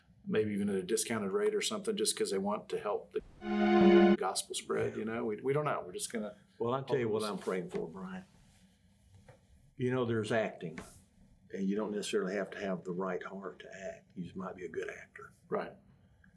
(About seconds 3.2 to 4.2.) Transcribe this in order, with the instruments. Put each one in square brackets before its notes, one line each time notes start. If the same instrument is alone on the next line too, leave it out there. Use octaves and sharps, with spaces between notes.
[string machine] G#3 F4 F#5
[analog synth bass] G3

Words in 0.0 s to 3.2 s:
maybe even at a discounted rate or something just because they want to help the